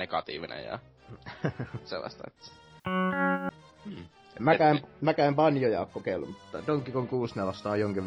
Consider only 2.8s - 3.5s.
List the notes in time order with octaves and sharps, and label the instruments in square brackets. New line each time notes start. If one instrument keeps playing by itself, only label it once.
[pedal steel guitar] F#3
C#4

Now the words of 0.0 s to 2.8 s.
negatiivinen ja sellaista, että...